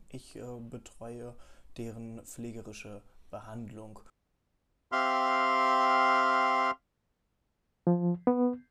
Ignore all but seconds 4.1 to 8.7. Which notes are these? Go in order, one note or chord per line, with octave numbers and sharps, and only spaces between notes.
C4 G4 E5 F5 C6 F6
F3
B3